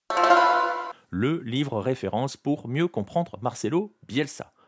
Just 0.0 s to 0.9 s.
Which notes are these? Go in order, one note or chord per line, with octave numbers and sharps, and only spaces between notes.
A3
F3
A3
F4
B4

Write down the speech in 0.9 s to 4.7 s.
le livre référence pour mieux comprendre Marcelo Bielsa.